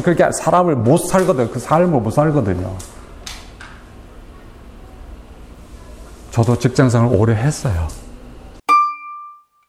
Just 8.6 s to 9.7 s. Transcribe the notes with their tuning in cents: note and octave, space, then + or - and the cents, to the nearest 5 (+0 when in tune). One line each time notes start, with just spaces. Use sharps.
D6 +15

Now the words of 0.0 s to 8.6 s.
그렇게 삶을 못 살거든 그 삶을 못 살거든요. 저도 직장생활 오래 했어요.